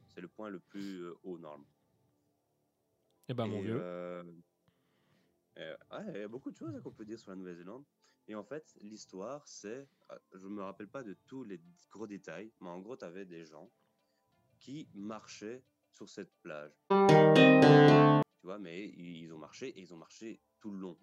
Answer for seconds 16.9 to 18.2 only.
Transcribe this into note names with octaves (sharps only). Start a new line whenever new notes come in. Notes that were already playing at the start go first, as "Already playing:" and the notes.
Already playing: G3
D#3
C4 D#5
D3
A3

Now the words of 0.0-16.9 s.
C'est le point le plus haut, normalement. Eh ben, mon vieux. ouais, il y a beaucoup de choses hein, qu'on peut dire sur la Nouvelle-Zélande. Et en fait, l'histoire, c'est. euh, Je me rappelle pas de tous les gros détails, mais en gros, tu avais des gens qui marchaient sur cette plage.